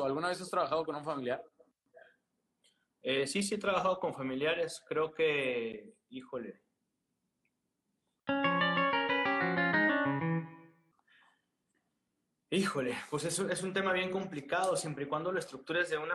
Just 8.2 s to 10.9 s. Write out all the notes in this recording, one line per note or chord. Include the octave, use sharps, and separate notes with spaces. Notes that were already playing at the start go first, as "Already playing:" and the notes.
C#4
F3 C#5
C#4 D5
C#4 C#5
C#4 A#4
C#4 B4
C#4 G4
F3 F#4
C#4 F4
G#3 D#4
C#4 D4
C#3
E3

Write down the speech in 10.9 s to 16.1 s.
Híjole, pues es, es un tema bien complicado, siempre y cuando lo estructures de una